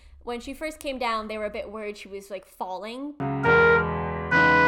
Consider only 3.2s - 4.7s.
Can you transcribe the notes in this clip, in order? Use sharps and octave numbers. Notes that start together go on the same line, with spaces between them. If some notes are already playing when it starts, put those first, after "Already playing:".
Already playing: C#2 C#3 F#3
E2 B2 G#3 A#4
E2 C#3 G#3 B3 D#4 B4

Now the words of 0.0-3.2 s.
When she first came down, they were a bit worried she was like falling.